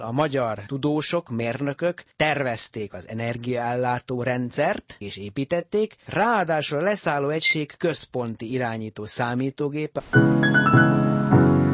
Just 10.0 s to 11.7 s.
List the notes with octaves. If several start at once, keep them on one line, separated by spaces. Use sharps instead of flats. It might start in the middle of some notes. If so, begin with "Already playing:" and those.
C#3 E3 G#3 B3 F#6
G#6
F#6
E6
C#3 E3 G#3 B3 F#6
F#2 C#3 E3 B3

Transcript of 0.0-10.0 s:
a magyar tudósok, mérnökök tervezték az energiaellátó rendszert és építették, ráadásul a leszálló egység központi irányító számítógépe,